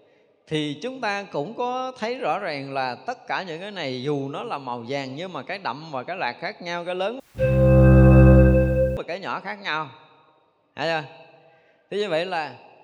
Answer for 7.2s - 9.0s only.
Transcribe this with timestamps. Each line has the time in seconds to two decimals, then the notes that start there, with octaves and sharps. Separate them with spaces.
7.39 C2 C5